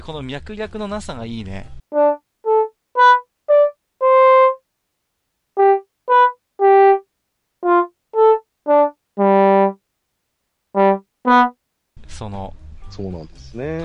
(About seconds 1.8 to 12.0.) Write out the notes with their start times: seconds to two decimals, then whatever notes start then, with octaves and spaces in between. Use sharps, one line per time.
1.95 D4
2.46 A4
2.98 B4
3.49 D5
4.02 C5
5.58 G4
6.10 B4
6.61 G4
7.64 F4
8.16 A4
8.68 D4
9.19 G3
10.76 G3
11.27 B3